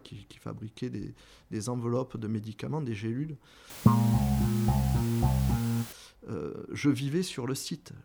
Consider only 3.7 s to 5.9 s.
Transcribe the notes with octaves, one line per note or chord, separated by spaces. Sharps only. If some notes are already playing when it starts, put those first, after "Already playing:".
A#2 G#3
C2
A#2
C2
A#2
C2
A#2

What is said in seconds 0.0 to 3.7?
qui, fabriquait des, enveloppes de médicaments, des gélules,